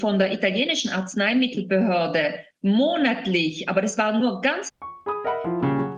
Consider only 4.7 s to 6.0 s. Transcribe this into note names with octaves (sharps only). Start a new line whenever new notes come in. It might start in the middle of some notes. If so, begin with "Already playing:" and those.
C#6
G#4 B5 D#6
A#4 D#5 E5 F#5 B5
F3 E4 F4
A#2 C#3 G3
F#3 F#4 G#4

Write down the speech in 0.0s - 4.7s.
von der italienischen Arzneimittelbehörde monatlich, aber das war nur ganz